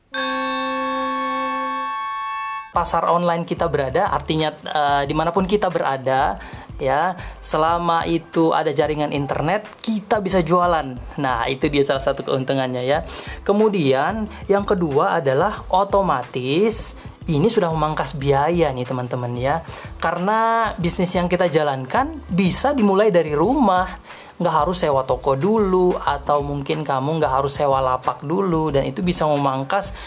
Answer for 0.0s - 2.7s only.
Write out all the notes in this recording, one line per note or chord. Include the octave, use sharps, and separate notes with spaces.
C4 A5 C#6 G6 G#6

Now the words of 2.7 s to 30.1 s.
pasar online kita berada artinya uh, di mana pun kita berada ya. Selama itu ada jaringan internet kita bisa jualan. Nah itu dia salah satu keuntungannya ya. Kemudian yang kedua adalah otomatis ini sudah memangkas biaya nih teman-teman ya. Karena bisnis yang kita jalankan bisa dimulai dari rumah. Nggak harus sewa toko dulu atau mungkin kamu nggak harus sewa lapak dulu dan itu bisa memangkas